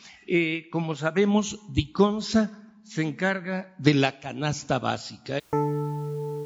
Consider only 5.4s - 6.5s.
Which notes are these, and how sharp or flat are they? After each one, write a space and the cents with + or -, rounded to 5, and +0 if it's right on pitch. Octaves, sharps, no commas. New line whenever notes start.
D3 +10 A4 +0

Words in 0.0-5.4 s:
Eh, como sabemos, Diconsa se encarga de la canasta básica.